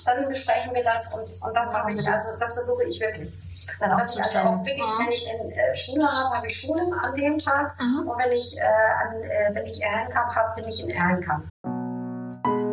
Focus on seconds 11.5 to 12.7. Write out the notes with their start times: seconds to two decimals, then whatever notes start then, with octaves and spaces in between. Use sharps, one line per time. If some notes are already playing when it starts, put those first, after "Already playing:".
11.64 B2 F#3
12.45 B2 G#3 B5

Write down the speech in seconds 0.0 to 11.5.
dann besprechen wir das und, und das habe ich, also das versuche ich wirklich. Dann auch Dass ich also auch wirklich, Mhm. wenn ich dann äh, Schule habe, habe ich Schule an dem Tag. Mhm. Und wenn ich, äh, an, äh, wenn ich Ehrenkamp habe, bin ich in Ehrenkamp.